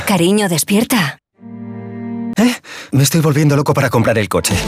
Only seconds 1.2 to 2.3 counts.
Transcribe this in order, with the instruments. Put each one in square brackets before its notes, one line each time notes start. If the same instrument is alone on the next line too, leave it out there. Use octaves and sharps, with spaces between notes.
[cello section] A2 G3 A#3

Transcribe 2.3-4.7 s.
¿Eh? Me estoy volviendo loco para comprar el coche.